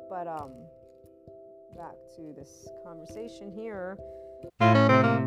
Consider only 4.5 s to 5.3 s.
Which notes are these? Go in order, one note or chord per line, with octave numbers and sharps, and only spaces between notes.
A2 F4
C#4
C3 C4
A#3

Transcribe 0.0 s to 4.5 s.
But um, back to this conversation here